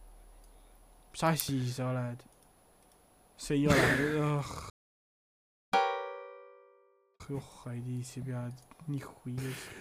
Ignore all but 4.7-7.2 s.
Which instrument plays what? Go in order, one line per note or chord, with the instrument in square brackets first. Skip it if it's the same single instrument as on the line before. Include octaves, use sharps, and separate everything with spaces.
[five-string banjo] G4 A#4 B4 C#5